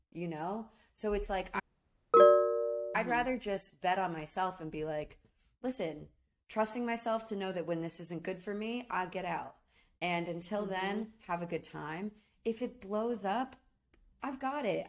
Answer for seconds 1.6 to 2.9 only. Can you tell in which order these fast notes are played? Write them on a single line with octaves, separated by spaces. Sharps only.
A#4 F#4 D5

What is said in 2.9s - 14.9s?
I'd rather just bet on myself and be like, "Listen, trusting myself to know that when this isn't good for me, I'll get out. And until mm-hmm. then, have a good time. If it blows up, I've got it.